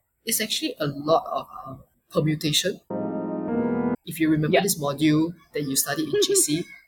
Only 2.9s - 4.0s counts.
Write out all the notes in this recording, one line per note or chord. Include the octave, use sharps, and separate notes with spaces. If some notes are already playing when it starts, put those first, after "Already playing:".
Already playing: A2 F3 G3 G#3 C4 D#4
E2 B2 G#3 A#3 B3